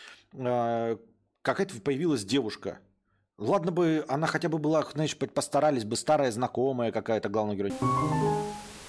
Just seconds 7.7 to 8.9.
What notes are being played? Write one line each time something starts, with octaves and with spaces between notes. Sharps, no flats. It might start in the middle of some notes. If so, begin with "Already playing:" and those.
Already playing: C4
C3 C#6
D#3 C6
A5
G#3
G#5